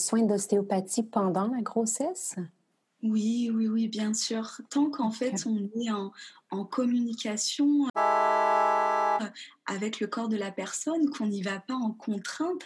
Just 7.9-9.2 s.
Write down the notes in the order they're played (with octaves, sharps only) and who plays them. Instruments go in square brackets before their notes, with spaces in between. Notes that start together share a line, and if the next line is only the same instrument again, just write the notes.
[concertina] G#3 E4 G4 A4 E5 G#5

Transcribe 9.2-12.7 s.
euh, avec le corps de la personne, qu'on n'y va pas en contrainte